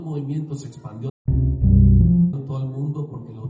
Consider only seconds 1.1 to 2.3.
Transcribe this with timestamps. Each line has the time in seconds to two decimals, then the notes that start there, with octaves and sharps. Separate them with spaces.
1.28 C#2 C3
1.61 B1 F#2 B2 G3
2.00 F3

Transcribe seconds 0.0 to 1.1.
movimiento se expandió